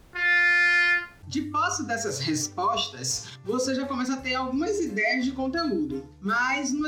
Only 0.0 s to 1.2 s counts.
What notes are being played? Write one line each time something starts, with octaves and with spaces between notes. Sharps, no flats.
F4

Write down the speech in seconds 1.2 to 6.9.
De posse dessas respostas, você já começa a ter algumas ideias de conteúdo, mas não